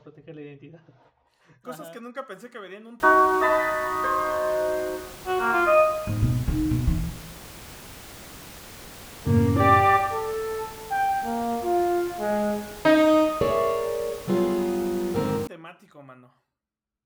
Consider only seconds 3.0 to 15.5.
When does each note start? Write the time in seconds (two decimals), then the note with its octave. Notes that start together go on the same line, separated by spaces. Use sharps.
3.03 D#4 F#4
3.41 D#5 A5 B5
4.04 C5
5.26 F#4
5.40 A#3
5.53 F4
5.67 D#5
6.07 G#2
6.22 B2
6.48 D#3
6.71 B2
6.87 E3
9.26 F#2 A2 C#3 A#3
9.59 G4 D5
10.12 A4
10.91 G5
11.24 A#3
11.64 F4
12.20 G#3
12.85 D#4
13.41 G#4 A#4 C#5 D5 E5
14.27 F#3 G3 B3 F4 G#4
15.14 F2 G#2 D3 D#3 C4 A#4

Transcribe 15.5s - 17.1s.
temático mano.